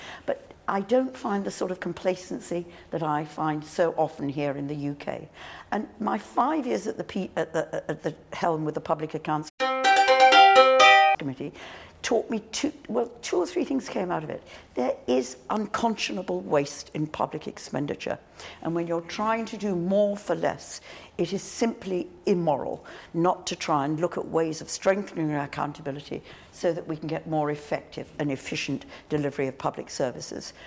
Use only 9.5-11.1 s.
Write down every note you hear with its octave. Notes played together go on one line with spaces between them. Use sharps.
C4
G4 G5
G5
C4
G5
G4 F5
C4
G4 D#5